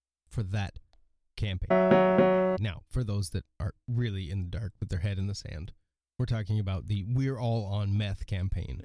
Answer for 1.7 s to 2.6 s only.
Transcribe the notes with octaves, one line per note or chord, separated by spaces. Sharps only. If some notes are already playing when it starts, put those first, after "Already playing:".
Already playing: F#3 E5
F#3
F#3